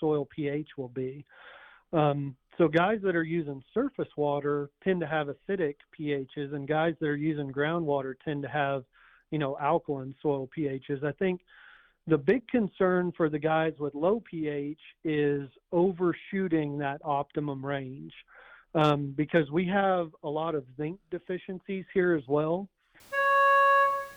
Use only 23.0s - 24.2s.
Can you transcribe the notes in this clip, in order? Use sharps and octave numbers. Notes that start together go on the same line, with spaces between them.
C#5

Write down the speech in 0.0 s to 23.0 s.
soil pH will be. Um, so guys that are using surface water tend to have acidic pHs, and guys that are using groundwater tend to have you know, alkaline soil pHs. I think the big concern for the guys with low pH is overshooting that optimum range um, because we have a lot of zinc deficiencies here as well.